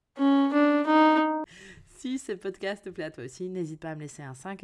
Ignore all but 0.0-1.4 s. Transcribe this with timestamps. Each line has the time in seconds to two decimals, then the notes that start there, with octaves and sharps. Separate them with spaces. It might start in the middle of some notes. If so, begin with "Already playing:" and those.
0.18 C#4
0.53 D4
0.87 D#4